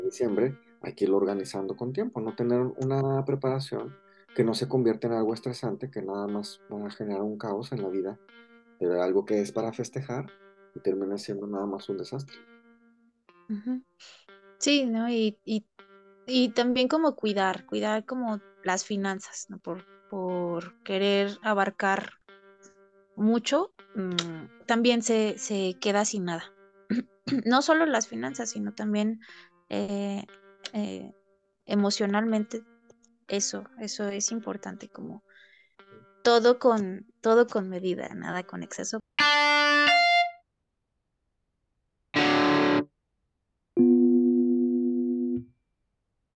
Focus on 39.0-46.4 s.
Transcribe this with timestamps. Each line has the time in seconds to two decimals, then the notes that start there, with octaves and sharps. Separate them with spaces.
39.20 D4
39.88 F5
42.16 D3 F#3
43.77 B3 F4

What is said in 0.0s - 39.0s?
diciembre, hay que irlo organizando con tiempo, no tener una preparación que no se convierta en algo estresante, que nada más va a generar un caos en la vida, de algo que es para festejar y termina siendo nada más un desastre. Sí, ¿no? Y, y, también como cuidar, cuidar como las finanzas, ¿no? Por, por querer abarcar mucho, mm, también se, se, queda sin nada. no solo las finanzas, sino también eh, eh, emocionalmente. Eso, eso es importante, como todo con, todo con medida, nada con exceso,